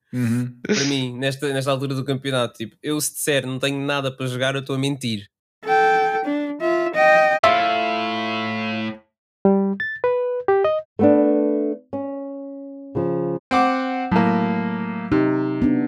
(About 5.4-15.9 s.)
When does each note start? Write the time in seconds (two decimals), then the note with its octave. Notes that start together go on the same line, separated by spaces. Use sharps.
5.65 A4 G5
6.25 D4
6.61 F4 E5
6.95 D#5 G5
7.44 A2 F4 E5
9.45 G3
9.80 A6
10.04 B4
10.48 G4
10.64 D#5
10.99 A3 B3 D4
11.93 C#4
12.95 C#3 F3
13.51 C4 F#5 D6
14.12 A2 F#3 A#3
15.12 C3 D#4
15.62 B3 D4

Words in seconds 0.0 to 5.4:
Uhum. Para mim, nesta, nesta altura do campeonato, tipo, eu se disser não tenho nada para jogar, eu estou a mentir.